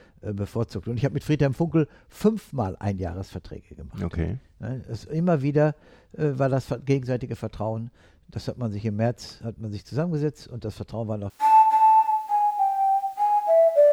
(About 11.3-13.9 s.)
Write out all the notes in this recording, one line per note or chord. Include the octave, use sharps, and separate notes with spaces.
A5
A5
G#5
G5
G#5
E5
D5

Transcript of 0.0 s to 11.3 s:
äh, bevorzugt. Und ich habe mit Friedhelm Funkel fünfmal Einjahresverträge gemacht. Okay. Ja, immer wieder äh, war das gegenseitige Vertrauen das hat man sich im März, hat man sich zusammengesetzt und das Vertrauen war noch